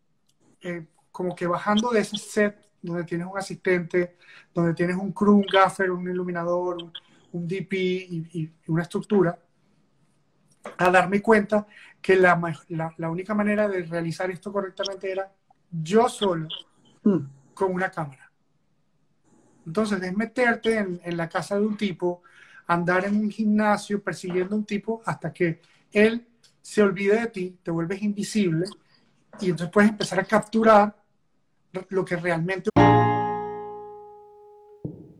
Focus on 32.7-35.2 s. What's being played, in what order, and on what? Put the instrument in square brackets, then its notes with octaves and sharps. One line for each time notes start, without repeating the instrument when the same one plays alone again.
[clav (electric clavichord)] A#1 D4 F4 [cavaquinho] G#4 A#5 C6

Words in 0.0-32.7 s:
eh, como que bajando de ese set donde tienes un asistente, donde tienes un crew, un gaffer, un iluminador, un, DP y, una estructura, a darme cuenta que la, la, única manera de realizar esto correctamente era yo solo hmm. con una cámara. Entonces, es meterte en, en, la casa de un tipo, andar en un gimnasio persiguiendo a un tipo hasta que él se olvide de ti, te vuelves invisible y entonces puedes empezar a capturar lo que realmente